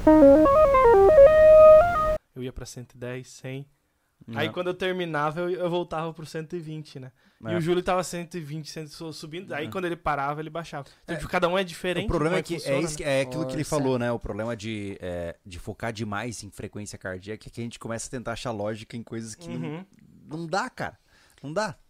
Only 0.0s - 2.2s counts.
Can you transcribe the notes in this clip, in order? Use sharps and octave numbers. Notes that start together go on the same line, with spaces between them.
D#4
C#4
D#4
C#5
D#5
C#5
C5
A#4
G4
D#5
C#5
D#5
F5
D#5